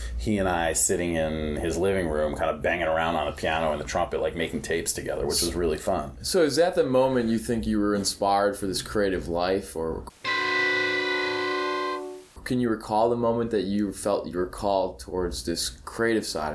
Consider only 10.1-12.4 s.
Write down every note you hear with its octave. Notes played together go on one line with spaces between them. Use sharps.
D4 F#4 B4 C5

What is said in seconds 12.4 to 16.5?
can you recall the moment that you felt you were called towards this creative side